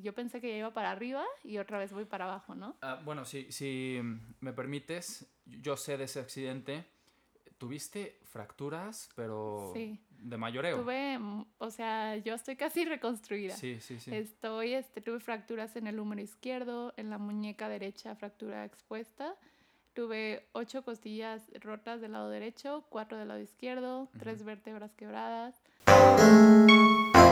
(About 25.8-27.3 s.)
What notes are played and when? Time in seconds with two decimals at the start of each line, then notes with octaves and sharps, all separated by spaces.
25.87 G2 B3 C4
26.18 G#3 A3
26.69 C#6
27.14 F2 A#3 E4 F4